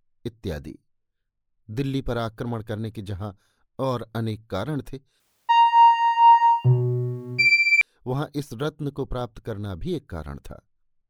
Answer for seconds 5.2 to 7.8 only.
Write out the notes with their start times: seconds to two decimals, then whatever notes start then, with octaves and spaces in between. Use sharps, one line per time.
5.49 A#5
6.65 B2
7.38 D7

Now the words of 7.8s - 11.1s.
वहाँ इस रत्न को प्राप्त करना भी एक कारण था।